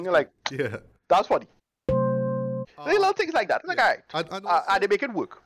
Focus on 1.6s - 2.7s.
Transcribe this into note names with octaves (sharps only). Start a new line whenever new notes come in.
C3 F#3 A3 C5